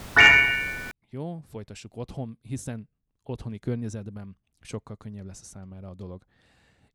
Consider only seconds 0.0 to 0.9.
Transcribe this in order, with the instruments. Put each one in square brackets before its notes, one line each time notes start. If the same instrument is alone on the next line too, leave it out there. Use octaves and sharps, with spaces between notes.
[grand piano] F#6 A6 A#6 C#7 D7 F7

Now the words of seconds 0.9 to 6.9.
jó, folytassuk otthon, hiszen otthoni környezetben sokkal könnyebb lesz a számára a dolog.